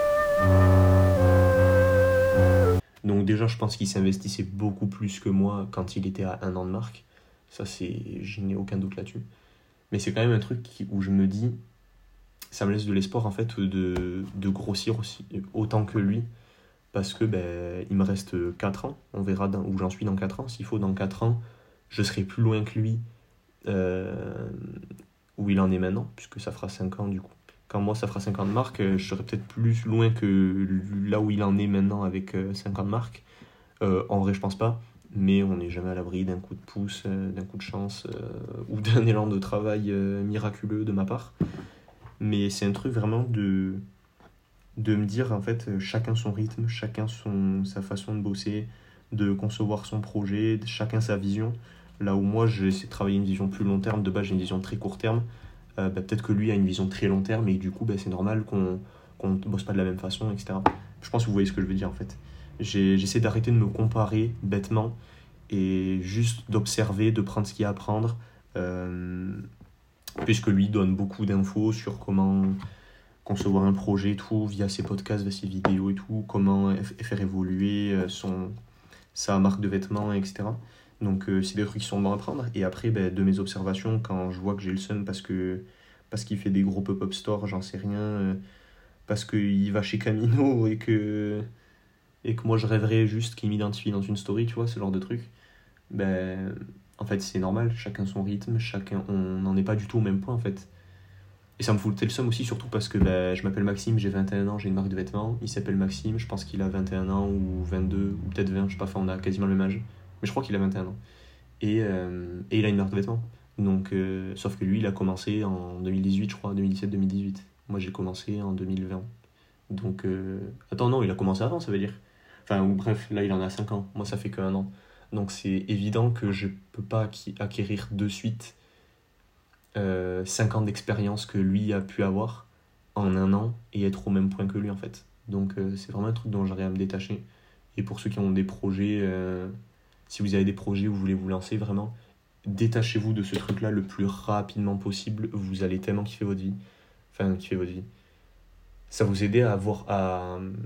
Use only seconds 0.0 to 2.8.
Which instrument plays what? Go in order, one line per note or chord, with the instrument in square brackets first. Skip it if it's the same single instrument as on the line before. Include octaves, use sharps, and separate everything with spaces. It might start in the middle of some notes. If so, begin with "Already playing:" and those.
Already playing: [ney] D5
[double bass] F#2
[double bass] F#2 [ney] C5
[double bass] F#2
F#2
[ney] A4